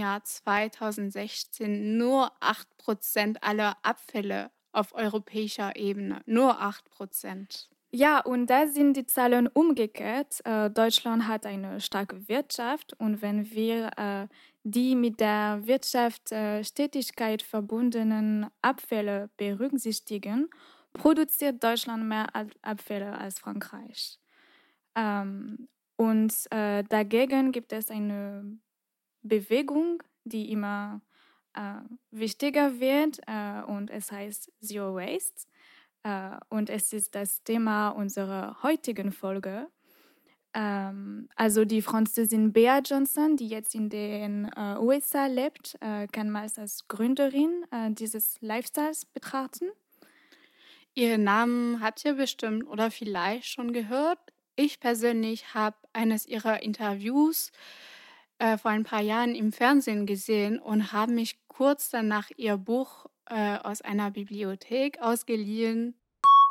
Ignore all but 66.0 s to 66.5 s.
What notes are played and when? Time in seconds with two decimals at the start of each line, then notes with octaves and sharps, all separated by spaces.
66.24 C#6